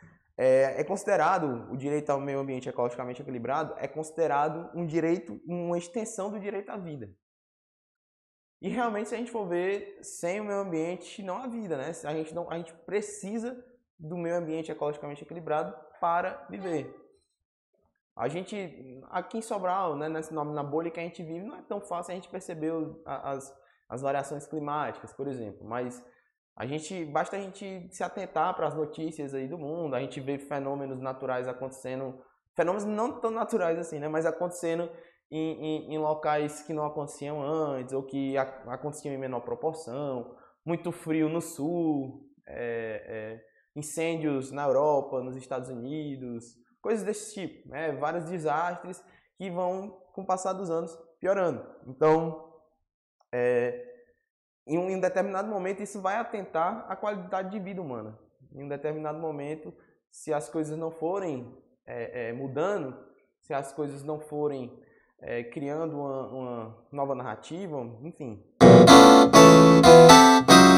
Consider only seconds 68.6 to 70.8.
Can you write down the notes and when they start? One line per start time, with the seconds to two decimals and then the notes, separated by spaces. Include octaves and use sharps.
68.61 B1 E2 A#2
68.87 A3 B3 C#4 D4 E4 F4
69.34 C#2 E3 A3 C#5 E5 A5
69.84 E3 B3 F4
70.09 C4 G4 A4 E5 F#5 A5
70.49 C#2 F#3 D#4 C5 E5 D#6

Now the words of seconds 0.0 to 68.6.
É, é, considerado o direito ao meio ambiente ecologicamente equilibrado é considerado um direito, uma extensão do direito à vida. E realmente, se a gente for ver, sem o meio ambiente não há vida, né? A gente não, a gente precisa do meio ambiente ecologicamente equilibrado para viver. A gente, aqui em Sobral, né, nome na bolha que a gente vive, não é tão fácil a gente perceber as, as variações climáticas, por exemplo, mas a gente basta a gente se atentar para as notícias aí do mundo, a gente vê fenômenos naturais acontecendo, fenômenos não tão naturais assim, né, mas acontecendo em, em, em locais que não aconteciam antes ou que a, aconteciam em menor proporção, muito frio no sul, é, é, incêndios na Europa, nos Estados Unidos, coisas desse tipo, né, vários desastres que vão com o passar dos anos piorando. Então, é, em um, determinado momento isso vai atentar à qualidade de vida humana. Em um determinado momento, se as coisas não forem é, é, mudando, se as coisas não forem é, criando uma, uma, nova narrativa, enfim,